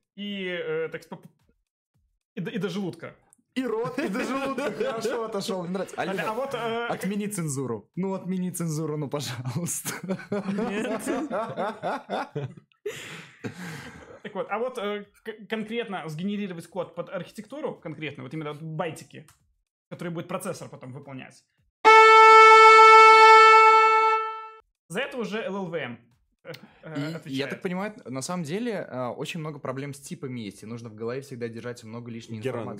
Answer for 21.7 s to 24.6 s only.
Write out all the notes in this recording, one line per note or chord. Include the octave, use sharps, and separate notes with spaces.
A4 A5